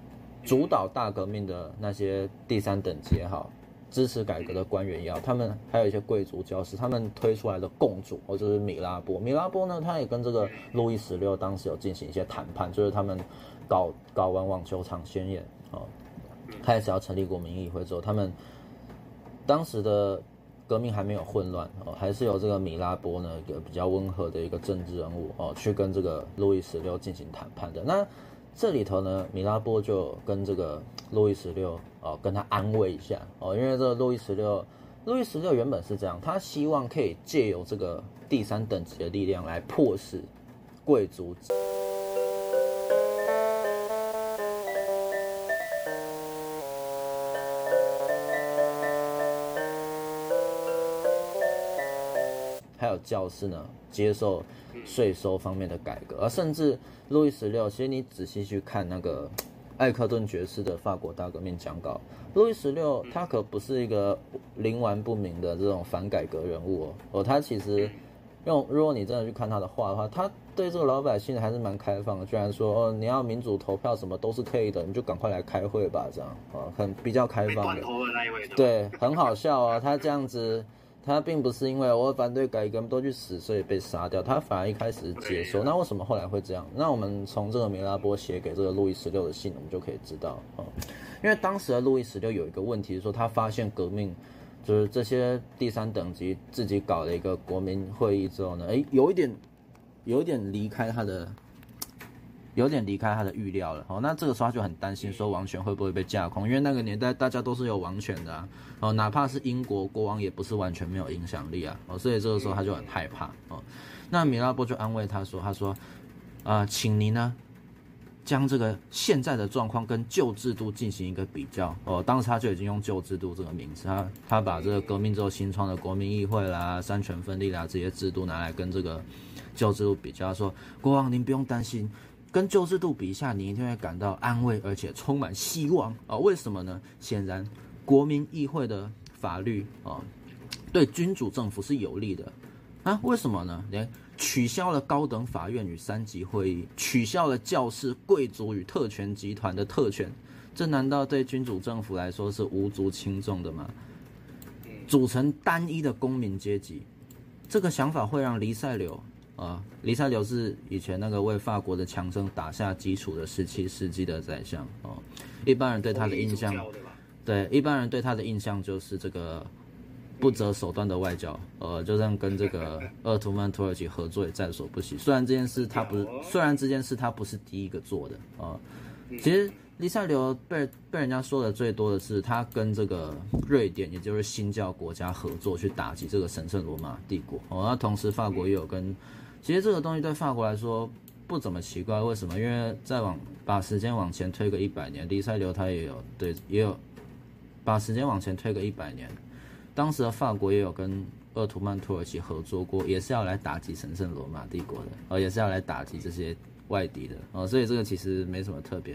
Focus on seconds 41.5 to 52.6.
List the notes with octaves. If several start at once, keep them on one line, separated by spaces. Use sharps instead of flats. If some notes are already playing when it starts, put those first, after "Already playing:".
Already playing: G3 B4
B4
C5
G#3 C5 D5
D#5
A3 D5 E5
G#3 C#5 D#5
A3
A3
G#3 C#5 D#5
G3 F5
D5 E5
G3
G3 D#5 F5
E5
F5
D5 E5
D#3 C#5 D#5
C#3
C#5 D#5
D#5
C5 D5
C#3
D3 D5 E5
E5
D#5 F5
D5 E5
D#5 F5
D5 E5
D#3 C#5 D#5
E3 C5 D5
B4 C#5
F3 C5 D5
G3
F#3 D5 E5
C#3 D#5 F5
C3 D5 E5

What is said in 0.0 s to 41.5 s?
主导大革命的那些第三等级也好，支持改革的官员也好，他们还有一些贵族教师，他们推出来的共主哦，就是米拉波。米拉波呢，他也跟这个路易十六当时有进行一些谈判，就是他们搞搞完网球场宣言哦。开始要成立国民议会之后，他们当时的革命还没有混乱哦，还是有这个米拉波呢，一个比较温和的一个政治人物哦，去跟这个路易十六进行谈判的。那这里头呢，米拉波就跟这个路易十六哦，跟他安慰一下。哦，因为这个路易十六路易十六原本是这样，他希望可以借由这个第三等级的力量来迫使贵族